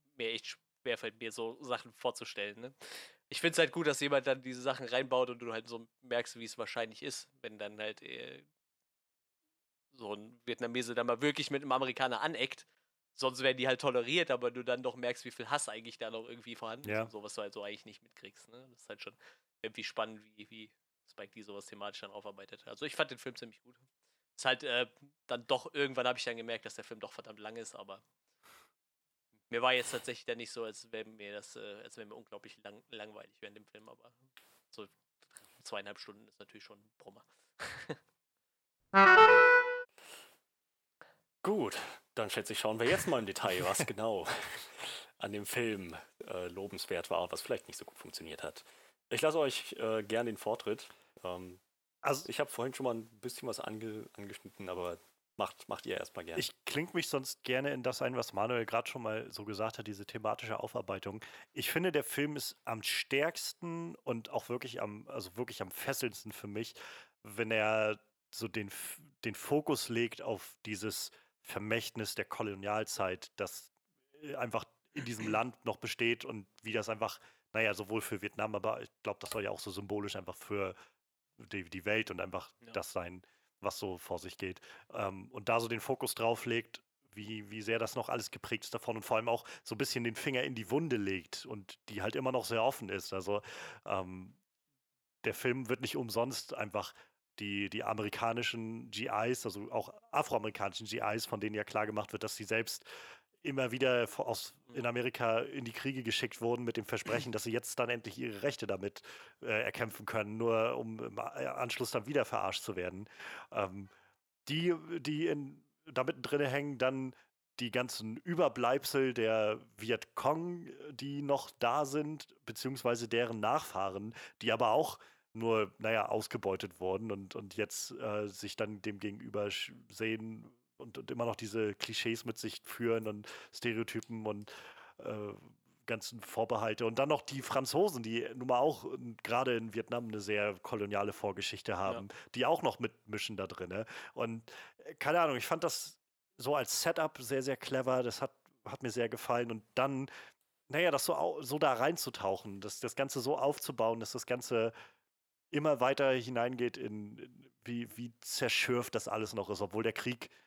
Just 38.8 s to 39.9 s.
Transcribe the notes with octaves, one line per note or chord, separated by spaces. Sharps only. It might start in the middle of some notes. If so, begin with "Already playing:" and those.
G3
F#4
A4
B4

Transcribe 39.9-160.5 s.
Gut, dann schätze ich, schauen wir jetzt mal im Detail, was genau an dem Film äh, lobenswert war und was vielleicht nicht so gut funktioniert hat. Ich lasse euch äh, gern den Vortritt. Ähm, also, ich habe vorhin schon mal ein bisschen was ange angeschnitten, aber macht, macht ihr erstmal gerne. Ich klinge mich sonst gerne in das ein, was Manuel gerade schon mal so gesagt hat, diese thematische Aufarbeitung. Ich finde, der Film ist am stärksten und auch wirklich am, also wirklich am fesselndsten für mich, wenn er so den, den Fokus legt auf dieses Vermächtnis der Kolonialzeit, das äh, einfach in diesem Land noch besteht und wie das einfach, naja, sowohl für Vietnam, aber ich glaube, das soll ja auch so symbolisch einfach für die, die Welt und einfach ja. das sein, was so vor sich geht. Ähm, und da so den Fokus drauf legt, wie, wie sehr das noch alles geprägt ist davon und vor allem auch so ein bisschen den Finger in die Wunde legt und die halt immer noch sehr offen ist. Also ähm, der Film wird nicht umsonst einfach die, die amerikanischen GIs, also auch afroamerikanischen GIs, von denen ja klar gemacht wird, dass sie selbst immer wieder aus, in Amerika in die Kriege geschickt wurden mit dem Versprechen, dass sie jetzt dann endlich ihre Rechte damit äh, erkämpfen können, nur um im Anschluss dann wieder verarscht zu werden. Ähm, die, die in, da mittendrin hängen, dann die ganzen Überbleibsel der Vietcong, die noch da sind, beziehungsweise deren Nachfahren, die aber auch nur, naja, ausgebeutet wurden und, und jetzt äh, sich dann dem gegenüber sehen, und, und immer noch diese Klischees mit sich führen und Stereotypen und äh, ganzen Vorbehalte. Und dann noch die Franzosen, die nun mal auch gerade in Vietnam eine sehr koloniale Vorgeschichte haben, ja. die auch noch mitmischen da drin. Ne? Und äh, keine Ahnung, ich fand das so als Setup sehr, sehr clever. Das hat, hat mir sehr gefallen. Und dann, naja, das so, so da reinzutauchen, das, das Ganze so aufzubauen, dass das Ganze immer weiter hineingeht in, wie, wie zerschürft das alles noch ist, obwohl der Krieg